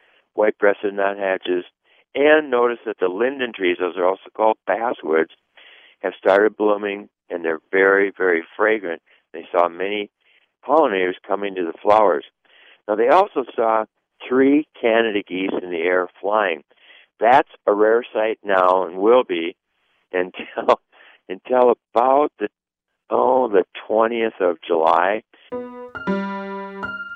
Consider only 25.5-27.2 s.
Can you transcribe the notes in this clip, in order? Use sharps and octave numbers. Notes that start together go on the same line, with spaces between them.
B3
F6
G3
F6